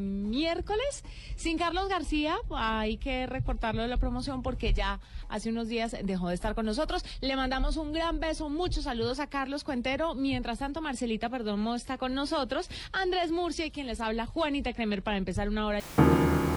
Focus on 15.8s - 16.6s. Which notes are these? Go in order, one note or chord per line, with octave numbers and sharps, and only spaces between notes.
E1 D#2 C#3 F3